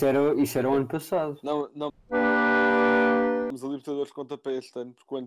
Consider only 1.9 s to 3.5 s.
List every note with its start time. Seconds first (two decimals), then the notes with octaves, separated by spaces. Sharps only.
2.11 A#3 D4 G4 B4